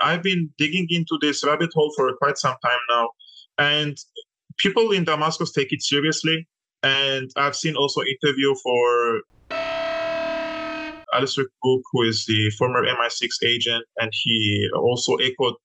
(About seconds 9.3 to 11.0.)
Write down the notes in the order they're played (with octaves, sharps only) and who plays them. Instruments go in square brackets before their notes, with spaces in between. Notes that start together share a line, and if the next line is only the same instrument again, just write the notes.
[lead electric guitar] D#4 E5